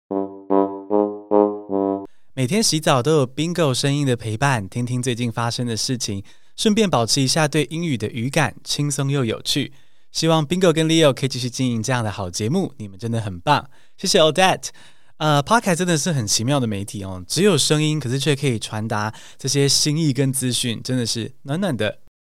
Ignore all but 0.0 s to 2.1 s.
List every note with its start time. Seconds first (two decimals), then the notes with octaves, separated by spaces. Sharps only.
0.11 G2
0.50 G2
0.91 G#2
1.31 G#2
1.71 G2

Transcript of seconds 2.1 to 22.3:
每天洗澡都有 Bingo 声音的陪伴，听听最近发生的事情，顺便保持一下对英语的语感，轻松又有趣。希望 Bingo 跟 Leo 可以继续经营这样的好节目，你们真的很棒，谢谢 Odette。呃，Podcast 真的是很奇妙的媒体哦，只有声音，可是却可以传达这些心意跟资讯，真的是暖暖的。”